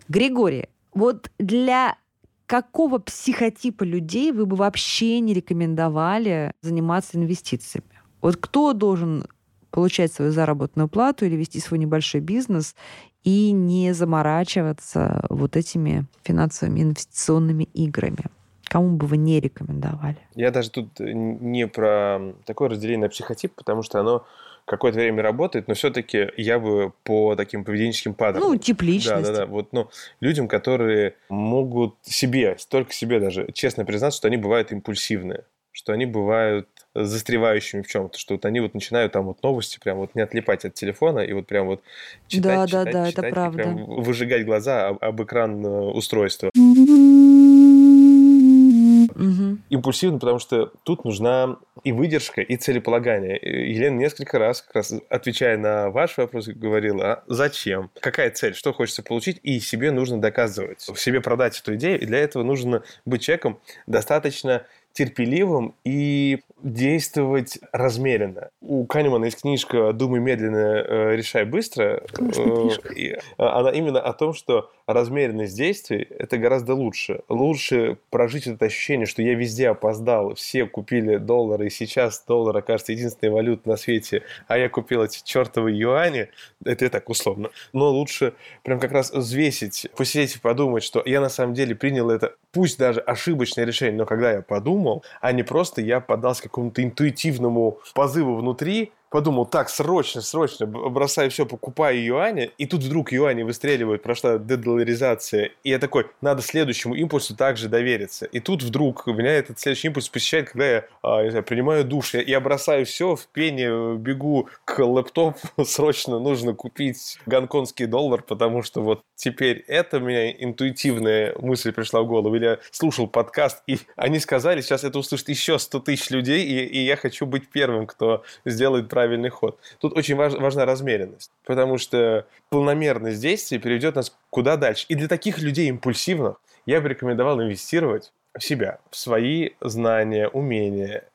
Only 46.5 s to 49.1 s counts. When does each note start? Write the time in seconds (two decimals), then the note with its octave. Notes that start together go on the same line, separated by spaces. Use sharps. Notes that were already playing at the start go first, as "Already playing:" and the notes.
46.55 B3
46.75 C4
46.86 D4
46.96 C#4
48.40 C4
48.71 A#3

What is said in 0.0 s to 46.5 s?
Григорий, вот для какого психотипа людей вы бы вообще не рекомендовали заниматься инвестициями? Вот кто должен получать свою заработную плату или вести свой небольшой бизнес и не заморачиваться вот этими финансовыми инвестиционными играми? Кому бы вы не рекомендовали? Я даже тут не про такое разделение на психотип, потому что оно какое-то время работает, но все-таки я бы по таким поведенческим паттернам. Ну, тип личности. Да, да, да. Вот, ну, людям, которые могут себе, только себе даже честно признаться, что они бывают импульсивные, что они бывают застревающими в чем-то, что вот они вот начинают там вот новости прям вот не отлипать от телефона и вот прям вот читать, да, читать, да, да, читать, это правда. прям выжигать глаза об, об экран э, устройства.